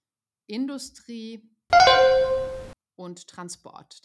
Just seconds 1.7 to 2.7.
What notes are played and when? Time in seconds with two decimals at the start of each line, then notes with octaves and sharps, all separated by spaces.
1.73 F5
1.80 F#5
1.87 C5